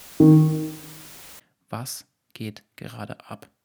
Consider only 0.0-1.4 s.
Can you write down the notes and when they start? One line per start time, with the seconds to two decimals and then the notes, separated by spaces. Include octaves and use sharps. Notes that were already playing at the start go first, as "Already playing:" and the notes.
0.20 D#3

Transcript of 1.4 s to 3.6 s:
was geht gerade ab?